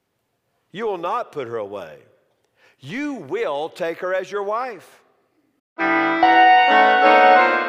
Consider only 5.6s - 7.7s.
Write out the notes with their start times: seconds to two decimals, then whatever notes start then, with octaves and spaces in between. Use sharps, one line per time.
5.79 D3 G3 B3 E4
6.23 B4 F#5 A#5
6.68 A3 C#4 D#4
7.02 A#3 B3 D4 D#4 A4 C#5
7.37 F4 C5